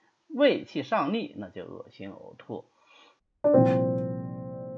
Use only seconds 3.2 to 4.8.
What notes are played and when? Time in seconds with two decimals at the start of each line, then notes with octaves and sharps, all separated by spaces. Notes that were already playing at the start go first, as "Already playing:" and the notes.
3.44 D4
3.53 C2 A#2 F3 C4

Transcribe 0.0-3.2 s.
胃气上逆那就恶心呕吐。